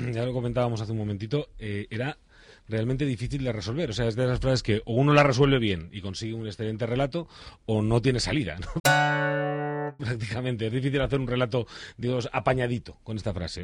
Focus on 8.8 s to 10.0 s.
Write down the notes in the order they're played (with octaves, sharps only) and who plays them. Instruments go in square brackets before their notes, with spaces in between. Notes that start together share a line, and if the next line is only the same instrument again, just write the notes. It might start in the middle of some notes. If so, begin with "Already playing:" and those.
[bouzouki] D3 C#5 F#5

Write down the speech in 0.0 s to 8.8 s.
ya lo comentábamos hace un momentito, eh, era realmente difícil de resolver. O sea, es de esas frases que o uno la resuelve bien y consigue un excelente relato o no tiene salida, ¿no?